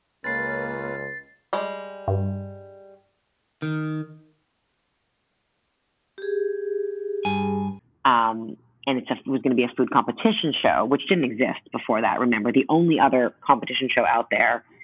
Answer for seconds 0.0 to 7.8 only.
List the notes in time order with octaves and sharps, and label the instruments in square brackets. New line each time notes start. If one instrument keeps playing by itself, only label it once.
[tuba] C#2 [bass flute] A#3 [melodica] C#4 F4 B4 [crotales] A6 C7
[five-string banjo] G3 G#3
[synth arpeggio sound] G2
[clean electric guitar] D#3
[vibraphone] G4 G#4
[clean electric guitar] G2 G#5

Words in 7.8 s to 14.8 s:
um, and it's a, it was going to be a food competition show, which didn't exist before that. Remember, the only other competition show out there